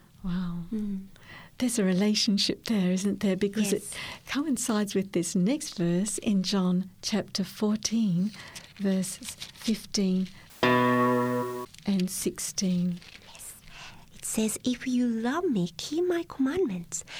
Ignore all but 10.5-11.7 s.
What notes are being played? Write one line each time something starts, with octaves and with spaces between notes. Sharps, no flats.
B2